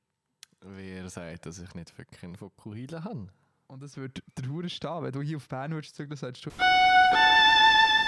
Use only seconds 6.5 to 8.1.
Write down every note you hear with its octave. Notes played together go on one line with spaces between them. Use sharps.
F#5
A5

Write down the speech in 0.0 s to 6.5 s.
Wer sagt, dass ich nicht wirklich einen Fokuhila habe? Und es würde der Hure stehen, wenn du hier auf Bern würdest zügeln, solltest du